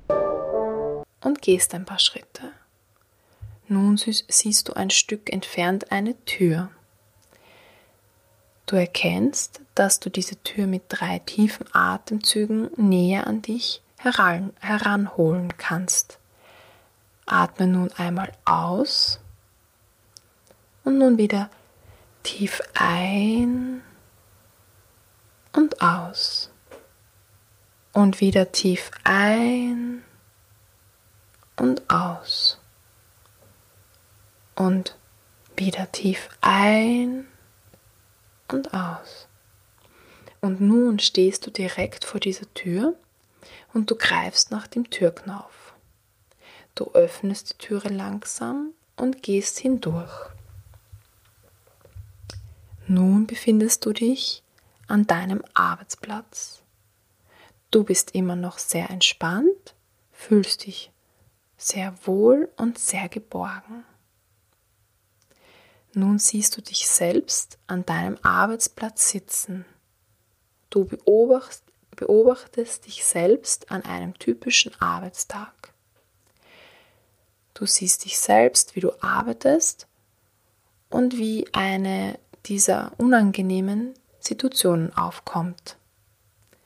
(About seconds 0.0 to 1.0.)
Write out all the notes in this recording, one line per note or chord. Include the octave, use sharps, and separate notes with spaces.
D#2 D5
D#2
A3
D3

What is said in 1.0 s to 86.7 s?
und gehst ein paar Schritte. Nun siehst du ein Stück entfernt eine Tür. Du erkennst, dass du diese Tür mit drei tiefen Atemzügen näher an dich heran, heranholen kannst. Atme nun einmal aus und nun wieder tief ein und aus. Und wieder tief ein und aus. Und wieder tief ein und aus. Und nun stehst du direkt vor dieser Tür und du greifst nach dem Türknauf. Du öffnest die Türe langsam und gehst hindurch. Nun befindest du dich an deinem Arbeitsplatz. Du bist immer noch sehr entspannt, fühlst dich sehr wohl und sehr geborgen. Nun siehst du dich selbst an deinem Arbeitsplatz sitzen. Du beobachtest, beobachtest dich selbst an einem typischen Arbeitstag. Du siehst dich selbst, wie du arbeitest und wie eine dieser unangenehmen Situationen aufkommt.